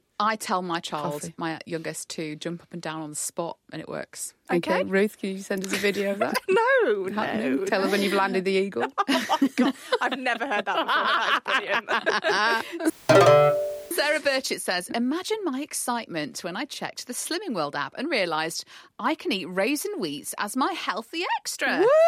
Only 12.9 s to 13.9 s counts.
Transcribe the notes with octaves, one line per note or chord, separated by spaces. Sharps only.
D#3
G3
F3
D3